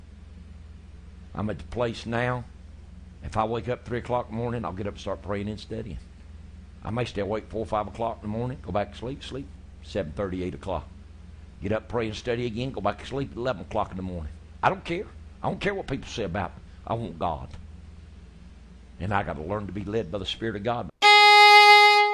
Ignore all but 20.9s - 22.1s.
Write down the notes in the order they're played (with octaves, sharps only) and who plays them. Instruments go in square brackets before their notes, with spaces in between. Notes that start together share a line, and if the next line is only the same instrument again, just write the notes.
[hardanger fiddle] G#4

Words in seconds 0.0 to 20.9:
I'm at the place now. If I wake up 3 o'clock morning, I'll get up and start praying and studying. I may stay awake 4 or 5 o'clock in the morning, go back to sleep, sleep seven thirty, eight o'clock. Get up, pray, and study again, go back to sleep at 11 o'clock in the morning. I don't care. I don't care what people say about me. I want God. And I got to learn to be led by the Spirit of God.